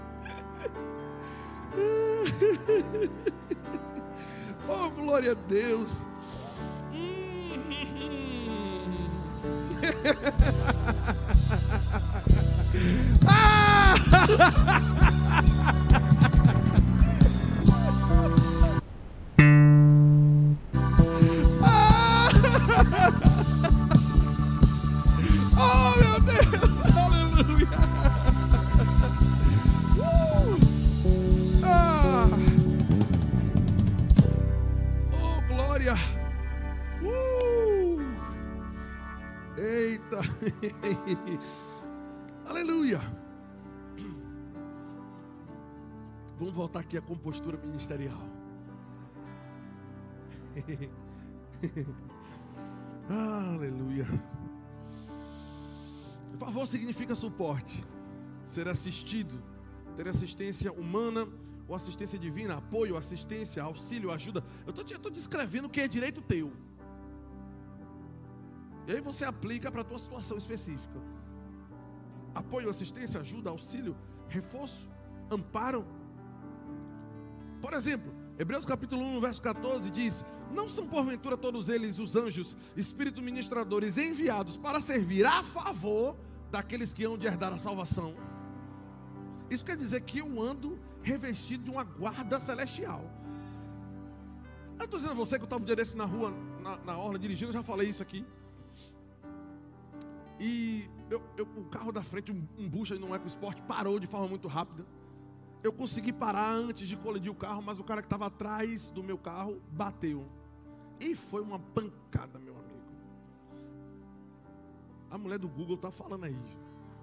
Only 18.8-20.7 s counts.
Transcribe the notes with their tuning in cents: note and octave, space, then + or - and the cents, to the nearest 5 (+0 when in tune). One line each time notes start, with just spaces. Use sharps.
D3 +10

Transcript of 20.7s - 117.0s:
oh, meu Deus! Aleluia! Uh! Ah! Oh, glória! Uh! Eita! voltar aqui à compostura ministerial. Aleluia. Favor significa suporte, ser assistido, ter assistência humana ou assistência divina, apoio, assistência, auxílio, ajuda. Eu estou descrevendo o que é direito teu. E aí você aplica para a tua situação específica. Apoio, assistência, ajuda, auxílio, reforço, amparo. Por exemplo, Hebreus capítulo 1, verso 14 diz: Não são porventura todos eles os anjos, espíritos ministradores enviados para servir a favor daqueles que hão de herdar a salvação? Isso quer dizer que eu ando revestido de uma guarda celestial. Eu estou dizendo a você que eu estava um dia desse na rua, na, na orla, dirigindo, eu já falei isso aqui. E eu, eu, o carro da frente, um, um bucha no EcoSport, parou de forma muito rápida. Eu consegui parar antes de colidir o carro, mas o cara que estava atrás do meu carro bateu. E foi uma pancada, meu amigo. A mulher do Google está falando aí.